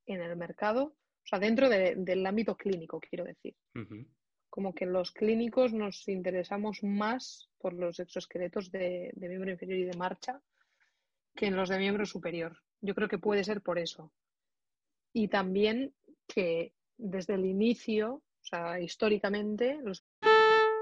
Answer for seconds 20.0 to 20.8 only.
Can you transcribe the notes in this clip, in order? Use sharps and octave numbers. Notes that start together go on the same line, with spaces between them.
A4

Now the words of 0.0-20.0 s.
en el mercado, o sea, dentro del ámbito clínico, quiero decir. Como que los clínicos nos interesamos más por los exoesqueletos de, de miembro inferior y de marcha que en los de miembro superior. Yo creo que puede ser por eso. Y también que desde el inicio o sea, históricamente los